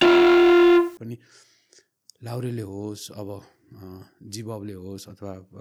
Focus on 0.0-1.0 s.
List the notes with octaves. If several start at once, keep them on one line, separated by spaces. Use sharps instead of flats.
F4 E5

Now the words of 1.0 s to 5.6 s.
पनि लाउरेले होस् अब जिबबले होस् अथवा